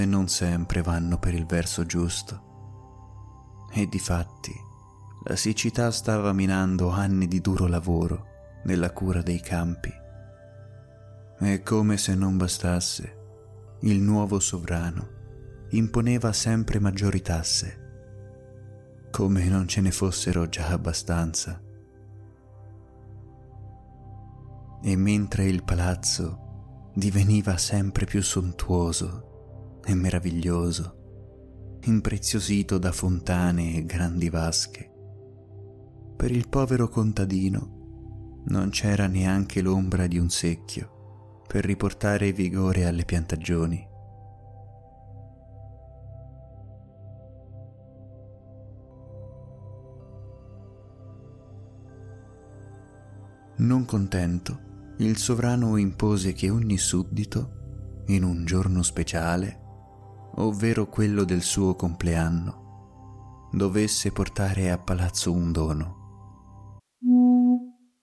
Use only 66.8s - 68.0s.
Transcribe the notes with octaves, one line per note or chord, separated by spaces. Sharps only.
B3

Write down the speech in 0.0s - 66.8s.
non sempre vanno per il verso giusto e difatti la siccità stava minando anni di duro lavoro nella cura dei campi e come se non bastasse, il nuovo sovrano imponeva sempre maggiori tasse come non ce ne fossero già abbastanza. E mentre il palazzo diveniva sempre più sontuoso e meraviglioso, impreziosito da fontane e grandi vasche. Per il povero contadino non c'era neanche l'ombra di un secchio per riportare vigore alle piantagioni. Non contento, il sovrano impose che ogni suddito, in un giorno speciale, ovvero quello del suo compleanno, dovesse portare a palazzo un dono,